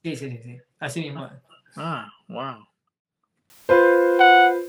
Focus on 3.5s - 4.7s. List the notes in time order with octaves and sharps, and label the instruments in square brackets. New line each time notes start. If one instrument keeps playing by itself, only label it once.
[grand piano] F4 B4 C5
[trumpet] F#5